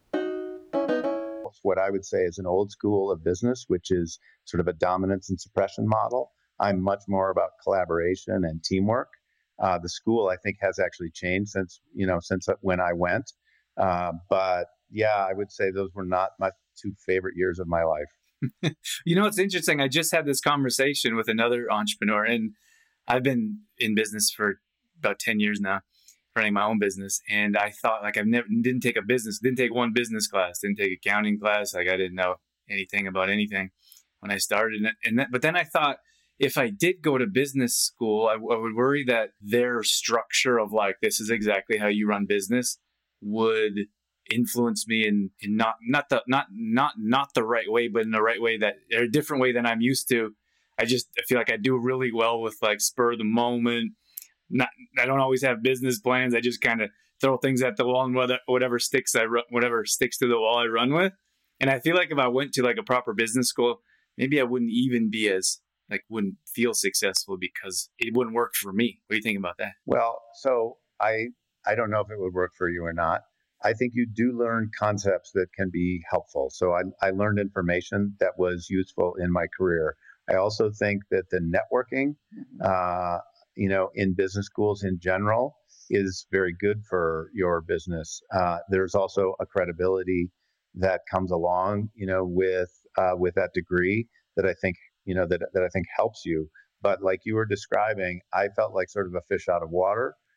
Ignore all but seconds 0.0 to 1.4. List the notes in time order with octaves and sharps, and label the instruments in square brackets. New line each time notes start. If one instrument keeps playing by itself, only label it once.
[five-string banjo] D#4 F#4
C#4 E4
B3 D#4
C#4 E4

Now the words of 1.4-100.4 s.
what I would say is an old school of business, which is sort of a dominance and suppression model. I'm much more about collaboration and teamwork. Uh, the school, I think, has actually changed since you know since when I went. Uh, but yeah, I would say those were not my two favorite years of my life. you know, it's interesting. I just had this conversation with another entrepreneur, and I've been in business for about ten years now running my own business. And I thought like I've never didn't take a business, didn't take one business class, didn't take accounting class. Like I didn't know anything about anything when I started. And that, but then I thought if I did go to business school, I, would worry that their structure of like this is exactly how you run business would influence me in, in not not the not not not the right way, but in the right way that or a different way than I'm used to. I just I feel like I do really well with like spur of the moment not I don't always have business plans. I just kind of throw things at the wall and whatever, whatever sticks I run, whatever sticks to the wall I run with. And I feel like if I went to like a proper business school, maybe I wouldn't even be as like wouldn't feel successful because it wouldn't work for me. What do you think about that? Well, so I I don't know if it would work for you or not. I think you do learn concepts that can be helpful. So I, I learned information that was useful in my career. I also think that the networking mm-hmm. uh, you know, in business schools in general is very good for your business. Uh, there's also a credibility that comes along, you know, with uh, with that degree that I think you know that that I think helps you. But like you were describing, I felt like sort of a fish out of water.